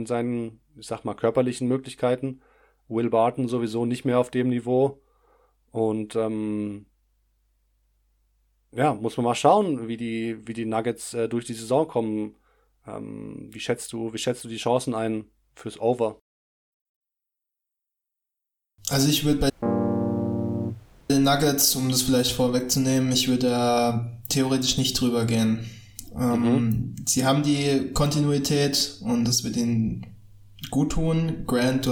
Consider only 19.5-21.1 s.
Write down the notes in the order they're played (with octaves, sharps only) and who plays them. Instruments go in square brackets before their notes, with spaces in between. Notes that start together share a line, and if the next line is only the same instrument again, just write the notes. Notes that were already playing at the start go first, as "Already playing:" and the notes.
[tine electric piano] G2 A#2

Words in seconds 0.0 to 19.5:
in seinen, ich sag mal, körperlichen Möglichkeiten. Will Barton sowieso nicht mehr auf dem Niveau. Und ähm, ja, muss man mal schauen, wie die, wie die Nuggets äh, durch die Saison kommen. Ähm, wie schätzt du, wie schätzt du die Chancen ein fürs Over? Also ich würde bei